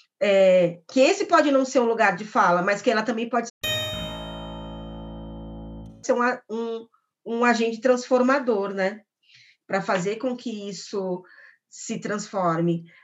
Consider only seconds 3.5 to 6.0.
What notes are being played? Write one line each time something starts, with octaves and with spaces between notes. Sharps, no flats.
G2 A#2 D#5
A1